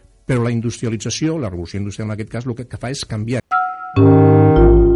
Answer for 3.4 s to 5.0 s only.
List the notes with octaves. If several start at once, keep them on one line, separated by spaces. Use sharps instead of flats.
F#5 E6 F6
G#2 D#3 C#4 G4
A1 F4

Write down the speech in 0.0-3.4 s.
Però la industrialització, la revolució industrial en aquest cas, el que, que fa és canviar